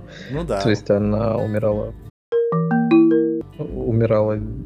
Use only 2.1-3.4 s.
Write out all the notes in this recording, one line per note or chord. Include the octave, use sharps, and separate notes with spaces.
A#4
E3
A#3
E4
A#4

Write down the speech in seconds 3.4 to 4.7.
умирала